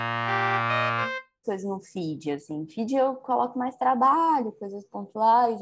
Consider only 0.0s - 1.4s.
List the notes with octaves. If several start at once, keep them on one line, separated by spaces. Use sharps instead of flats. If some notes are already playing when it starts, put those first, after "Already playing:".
Already playing: A#2 A#3
G4
D#5
C5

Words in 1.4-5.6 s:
coisas no feed, assim. Feed eu coloco mais trabalho, coisas pontuais,